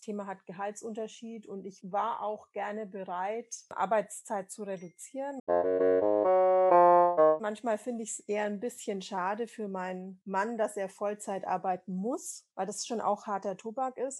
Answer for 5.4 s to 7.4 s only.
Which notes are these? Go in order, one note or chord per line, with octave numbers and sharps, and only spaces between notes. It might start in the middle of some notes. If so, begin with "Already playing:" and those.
F2
F#2
F#2
G#2
F#3
F3
D#3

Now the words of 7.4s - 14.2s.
Manchmal finde ich es eher ein bisschen schade für meinen Mann, dass er Vollzeit arbeiten muss, weil das schon auch harter Tobak ist.